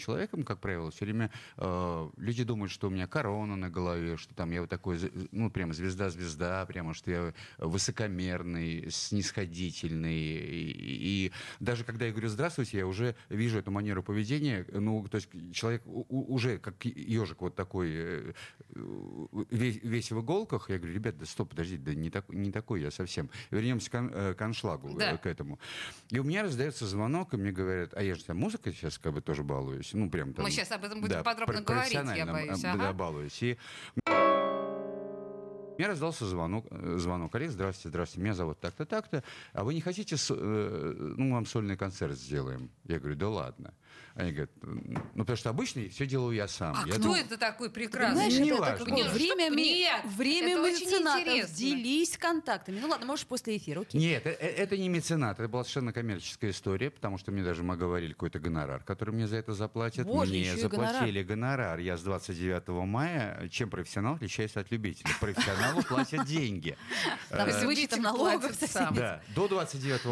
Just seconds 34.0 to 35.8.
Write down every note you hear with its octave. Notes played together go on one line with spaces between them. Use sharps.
C#3 G3 G#3 E4 C#5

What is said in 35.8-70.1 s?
меня раздался звонок, звонок. Олег, здравствуйте, здравствуйте, меня зовут так-то, так-то. А вы не хотите, ну, вам сольный концерт сделаем? Я говорю, да ладно. Они говорят, ну, потому что обычно все делаю я сам. А я кто думаю, это такой Ты прекрасный? Понимаешь, не это важно. такое Нет, время, нет, время это меценатов. Делись контактами. Ну ладно, можешь после эфира, окей. Нет, э- э- это не меценат, это была совершенно коммерческая история, потому что мне даже мы говорили какой-то гонорар, который мне за это заплатят. Боже, мне заплатили гонорар. Я с 29 мая, чем профессионал отличаюсь от любителя? Профессионалу платят деньги. Там Э, с вычетом налогов. Да, до 29